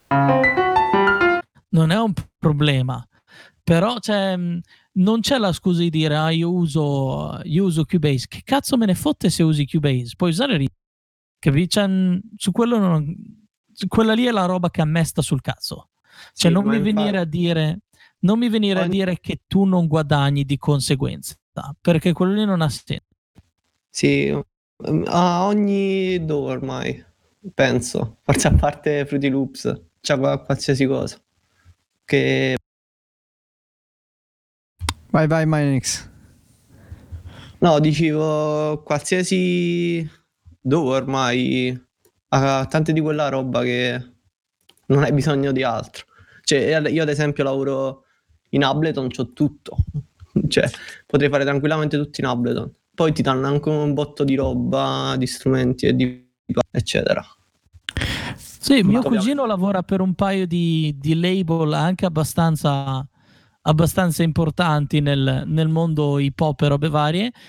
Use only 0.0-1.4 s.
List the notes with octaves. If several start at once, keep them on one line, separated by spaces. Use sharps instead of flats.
C#3
C4
B6
F#4
A5
G3
F6
F4